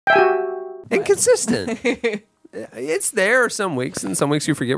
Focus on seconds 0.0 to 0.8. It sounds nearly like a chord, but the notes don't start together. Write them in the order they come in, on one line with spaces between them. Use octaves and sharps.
G5 E5 G#5 G4 F#4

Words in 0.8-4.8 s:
Inconsistent. it's there some weeks, and some weeks you forget